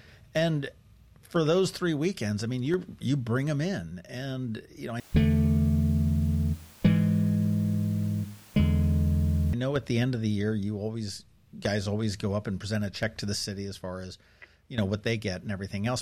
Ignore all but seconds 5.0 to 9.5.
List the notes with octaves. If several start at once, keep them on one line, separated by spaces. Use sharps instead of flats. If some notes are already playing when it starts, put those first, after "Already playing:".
E2 D3 A3
G#2 E3 G#3
E2 D3 G#3